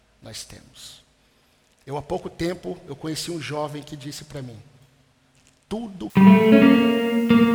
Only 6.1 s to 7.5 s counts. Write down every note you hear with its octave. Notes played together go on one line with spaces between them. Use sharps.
G3
A3
C#4
A#3
A#3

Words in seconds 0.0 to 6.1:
Nós temos. Eu há pouco tempo eu conheci um jovem que disse para mim: tudo